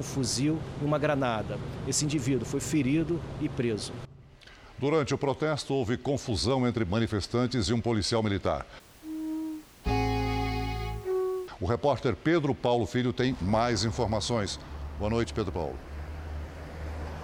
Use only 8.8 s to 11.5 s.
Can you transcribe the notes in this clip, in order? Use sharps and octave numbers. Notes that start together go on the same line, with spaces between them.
D#4
A1 C4 F#4 G#4
F#4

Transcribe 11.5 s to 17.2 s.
O repórter Pedro Paulo Filho tem mais informações. Boa noite, Pedro Paulo.